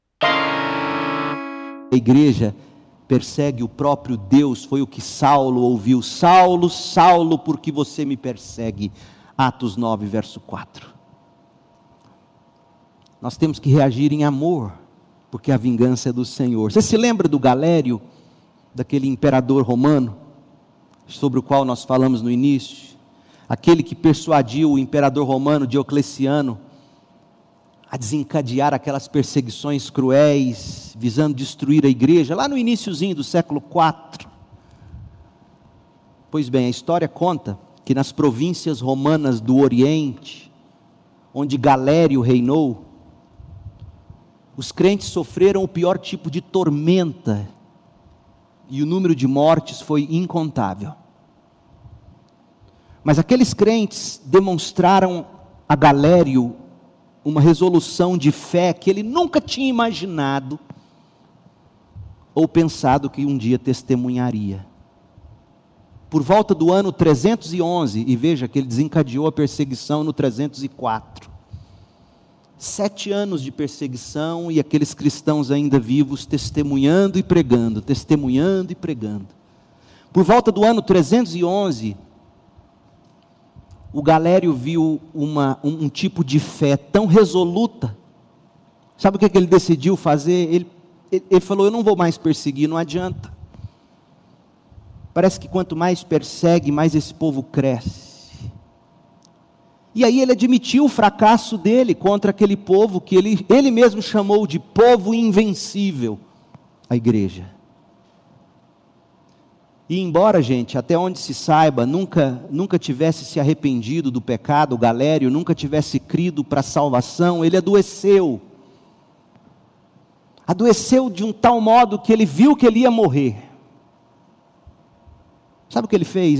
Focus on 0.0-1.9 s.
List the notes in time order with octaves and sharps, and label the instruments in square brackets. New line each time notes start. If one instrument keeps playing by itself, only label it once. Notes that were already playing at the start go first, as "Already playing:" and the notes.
[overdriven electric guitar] D3 A#4 [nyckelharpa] C#4 E4 [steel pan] D#5 F5 C6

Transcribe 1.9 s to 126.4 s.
a igreja, persegue o próprio Deus. Foi o que Saulo ouviu: Saulo, Saulo, por que você me persegue? Atos 9, verso 4. Nós temos que reagir em amor porque a vingança é do Senhor. Você se lembra do Galério, daquele imperador romano, sobre o qual nós falamos no início? Aquele que persuadiu o imperador romano Diocleciano a desencadear aquelas perseguições cruéis, visando destruir a igreja, lá no iníciozinho do século IV. Pois bem, a história conta que nas províncias romanas do Oriente, onde Galério reinou, os crentes sofreram o pior tipo de tormenta e o número de mortes foi incontável. Mas aqueles crentes demonstraram a Galério uma resolução de fé que ele nunca tinha imaginado ou pensado que um dia testemunharia. Por volta do ano 311, e veja que ele desencadeou a perseguição no 304 sete anos de perseguição e aqueles cristãos ainda vivos testemunhando e pregando, testemunhando e pregando. Por volta do ano 311, o Galério viu uma, um, um, tipo de fé tão resoluta. Sabe o que, que ele decidiu fazer? Ele, ele, ele falou: Eu não vou mais perseguir, não adianta. Parece que quanto mais persegue, mais esse povo cresce. E aí ele admitiu o fracasso dele contra aquele povo que ele, ele mesmo chamou de povo invencível, a igreja. E embora, gente, até onde se saiba, nunca, nunca tivesse se arrependido do pecado, Galério nunca tivesse crido para a salvação, ele adoeceu. Adoeceu de um tal modo que ele viu que ele ia morrer. Sabe o que ele fez?